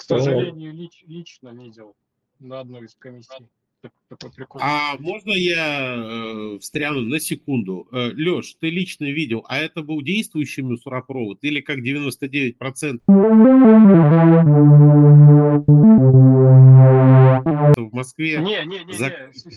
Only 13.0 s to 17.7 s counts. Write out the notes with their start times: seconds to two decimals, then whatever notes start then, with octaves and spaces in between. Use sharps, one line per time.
13.09 G3
13.23 A3
13.45 C4
13.65 A3
13.85 G3
13.94 E3
14.03 D3
14.11 E3
14.46 D3
15.68 D3
15.83 A3
15.98 C3
16.14 C3
17.46 E3
17.51 D3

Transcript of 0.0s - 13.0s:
сожалению, лич, лично видел на одной из комиссий. А можно я э, встряну на секунду? Э, Леш, ты лично видел, а это был действующий мусоропровод или как 99%